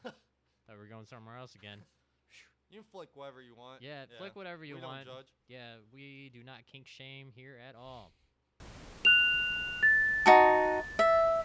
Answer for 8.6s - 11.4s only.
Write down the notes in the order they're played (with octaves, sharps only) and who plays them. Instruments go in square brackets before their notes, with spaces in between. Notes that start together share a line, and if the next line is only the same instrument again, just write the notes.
[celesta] F#6 F7
A6
[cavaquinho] D#4 F#4 A5
E5